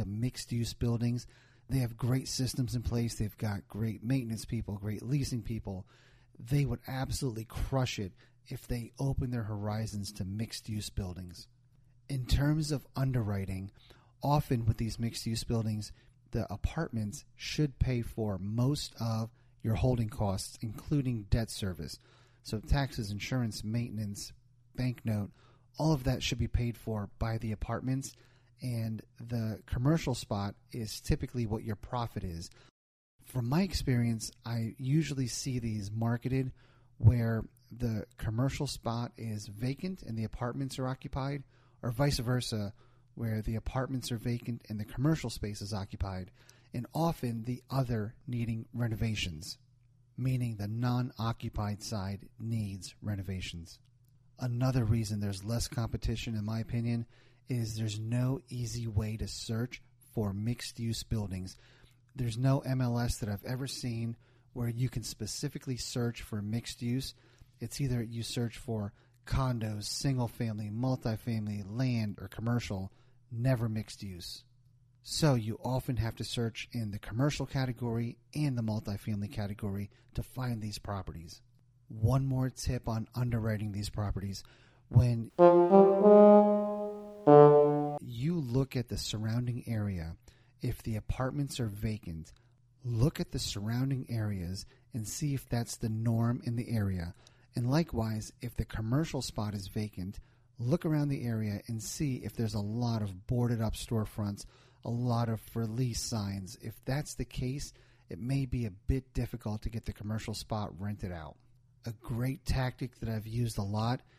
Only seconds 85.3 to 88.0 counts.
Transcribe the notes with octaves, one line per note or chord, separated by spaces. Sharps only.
F3
G3
G#3
D3